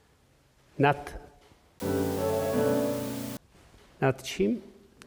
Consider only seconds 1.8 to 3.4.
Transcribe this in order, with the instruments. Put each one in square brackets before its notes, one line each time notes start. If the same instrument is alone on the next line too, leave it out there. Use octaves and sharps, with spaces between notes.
[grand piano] F#2 D3 A3 C#4 G4 B4
A4 C#5
C#5 E5
C#5 E5
B2 A3 C#4 B4 D5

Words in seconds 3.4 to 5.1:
nad čím?